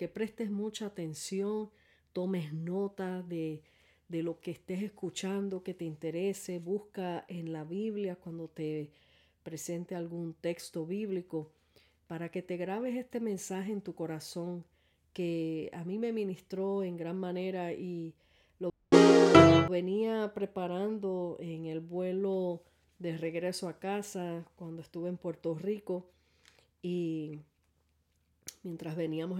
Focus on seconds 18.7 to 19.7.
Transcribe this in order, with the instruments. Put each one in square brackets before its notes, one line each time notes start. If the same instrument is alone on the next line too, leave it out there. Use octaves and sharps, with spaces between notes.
[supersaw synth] F3 G4 A#4 [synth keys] C#4 G#4 D#5
[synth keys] F#2 C#3 E3 [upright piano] E4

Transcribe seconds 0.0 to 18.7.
que prestes mucha atención, tomes nota de, de lo que estés escuchando, que te interese. Busca en la Biblia cuando te presente algún texto bíblico para que te grabes este mensaje en tu corazón que a mí me ministró en gran manera y lo